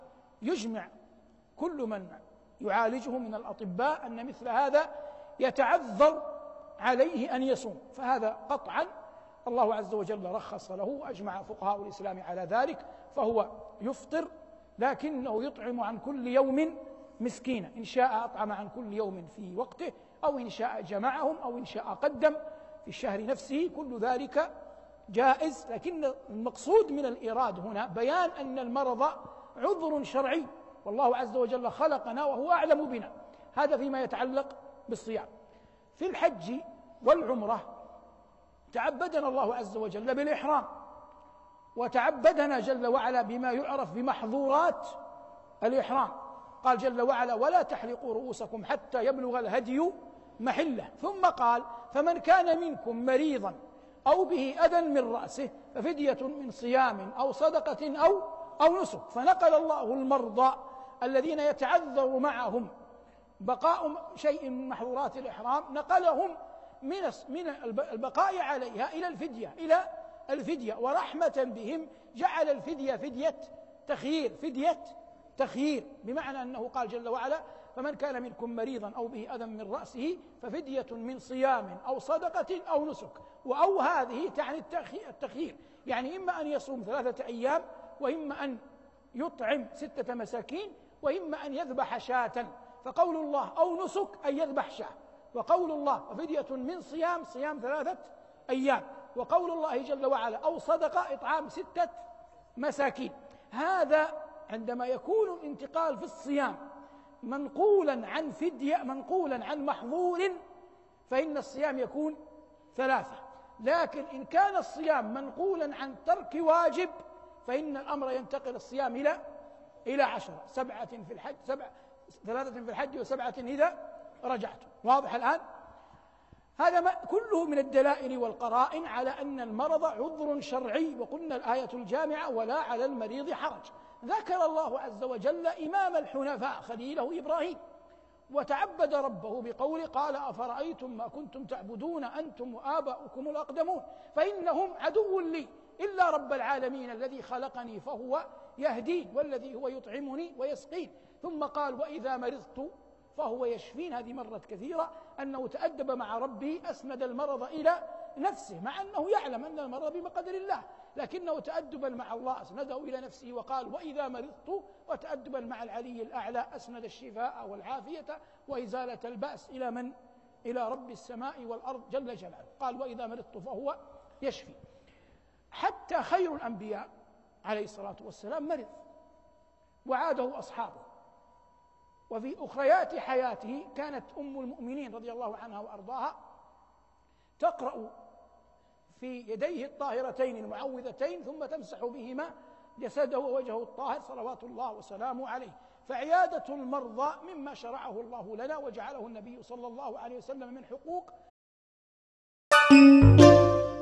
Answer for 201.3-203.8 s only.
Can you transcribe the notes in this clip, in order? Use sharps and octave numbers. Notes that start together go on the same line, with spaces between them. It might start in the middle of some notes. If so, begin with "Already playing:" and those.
D5 A5 D6 D#6 F#6
C#4 D#7 E7
G#1
D4 F4 C5 D5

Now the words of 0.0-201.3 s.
يجمع كل من يعالجه من الأطباء أن مثل هذا يتعذر عليه أن يصوم. فهذا قطعا الله عز وجل رخص له وأجمع فقهاء الإسلام على ذلك فهو يفطر لكنه يطعم عن كل يوم مسكينا إن شاء أطعم عن كل يوم في وقته أو إن شاء جمعهم أو إن شاء قدم في الشهر نفسه كل ذلك جائز لكن المقصود من الإيراد هنا بيان أن المرض عذر شرعي. والله عز وجل خلقنا وهو أعلم بنا. هذا فيما يتعلق بالصيام. في الحج والعمرة تعبدنا الله عز وجل بالإحرام وتعبدنا جل وعلا بما يعرف بمحظورات الإحرام. قال جل وعلا ولا تحلقوا رؤوسكم حتى يبلغ الهدي محله ثم قال فمن كان منكم مريضا أو به أذى من رأسه ففدية من صيام أو صدقة أو أو نسك. فنقل الله المرضى الذين يتعذر معهم بقاء شيء من محظورات الإحرام نقلهم من من البقاء عليها إلى الفدية إلى الفدية. ورحمة بهم جعل الفدية فدية تخيير فدية تخيير بمعنى أنه قال جل وعلا فمن كان منكم مريضا أو به أذى من رأسه ففدية من صيام أو صدقة أو نسك. وأو هذه تعني التخيير. يعني إما أن يصوم ثلاثة أيام وإما أن يطعم ستة مساكين وإما أن يذبح شاة. فقول الله أو نسك أن يذبح شاة. وقول الله وفدية من صيام صيام ثلاثة أيام. وقول الله جل وعلا أو صدقة إطعام ستة مساكين. هذا عندما يكون الانتقال في الصيام منقولا عن فدية منقولا عن محظور فإن الصيام يكون ثلاثة. لكن إن كان الصيام منقولا عن ترك واجب فإن الأمر ينتقل الصيام إلى إلى عشرة سبعة في الحج سبعة ثلاثة في الحج وسبعة إذا رجعتم واضح الآن؟ هذا ما كله من الدلائل والقرائن على أن المرض عذر شرعي وقلنا الآية الجامعة ولا على المريض حرج ذكر الله عز وجل إمام الحنفاء خليله إبراهيم وتعبد ربه بقول قال أفرأيتم ما كنتم تعبدون أنتم وآباؤكم الأقدمون؟ فإنهم عدو لي إلا رب العالمين الذي خلقني فهو يهدين والذي هو يطعمني ويسقين. ثم قال وإذا مرضت فهو يشفين. هذه مرت كثيرة أنه تأدب مع ربه أسند المرض إلى نفسه مع أنه يعلم أن المرض بقدر الله لكنه تأدبا مع الله أسنده إلى نفسه وقال وإذا مرضت وتأدبا مع العلي الأعلى أسند الشفاء والعافية وإزالة البأس إلى من؟ إلى رب السماء والأرض جل جلاله. قال وإذا مرضت فهو يشفي. حتى خير الأنبياء عليه الصلاة والسلام مرض وعاده أصحابه. وفي أخريات حياته كانت أم المؤمنين رضي الله عنها وأرضاها تقرأ في يديه الطاهرتين المعوذتين ثم تمسح بهما جسده ووجهه الطاهر صلوات الله وسلامه عليه. فعيادة المرضى مما شرعه الله لنا وجعله النبي صلى الله عليه وسلم من حقوق